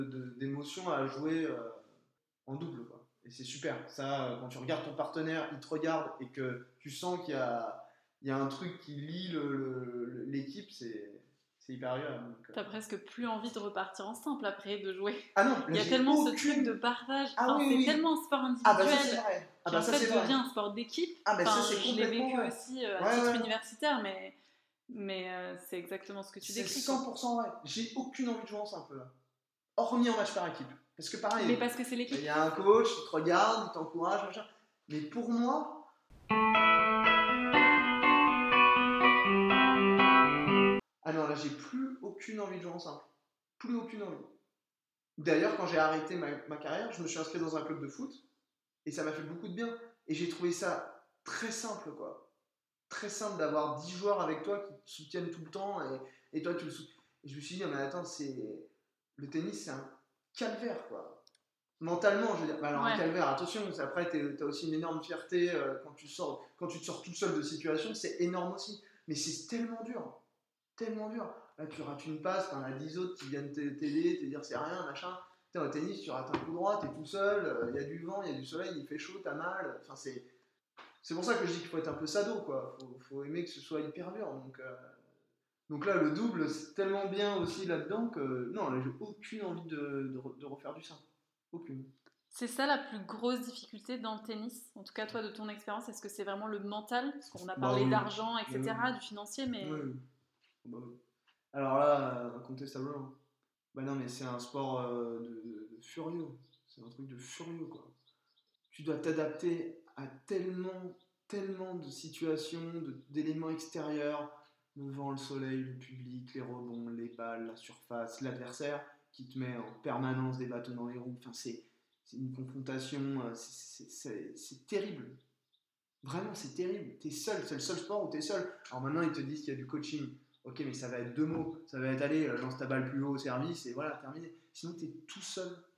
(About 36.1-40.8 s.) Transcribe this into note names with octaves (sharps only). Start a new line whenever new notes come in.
A3
E4 B4 E5
A3
E4 B4 E5
B3
D4 F#4 C5
B3
D4 F#4 C5
B3
F#4 B4 D5
B3
F#4 B4 D5
G3
C4 F#4 B4 E5
G3
C4 F#4 B4 E5
D3
G3 B3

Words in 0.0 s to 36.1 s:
d'émotions à jouer euh, en double. Quoi. Et c'est super. Ça, euh, quand tu regardes ton partenaire, il te regarde et que tu sens qu'il y a, il y a un truc qui lie l'équipe, c'est hyper agréable. euh. T'as presque plus envie de repartir en simple après de jouer. Ah non, Il y a tellement ce truc de partage. Ah Enfin, oui, c'est oui. tellement un sport individuel Ah bah ça c'est vrai. Ah bah ça fait devient un sport d'équipe. Ah bah ça Enfin, c'est je l'ai complètement vécu aussi euh, à Ouais, titre ouais. universitaire, mais, mais euh, c'est exactement ce que tu C'est décris. quoi. 100% vrai. J'ai aucune envie de jouer en simple là. Hormis en match par équipe. Parce que pareil, Mais parce que c'est l'équipe. Il y a un coach, il te regarde, il t'encourage, machin. Mais pour moi,